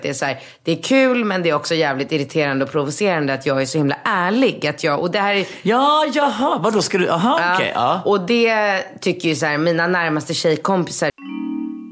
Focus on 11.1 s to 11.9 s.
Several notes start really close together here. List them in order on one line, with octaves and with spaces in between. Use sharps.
C#4 G3 D#4 A#3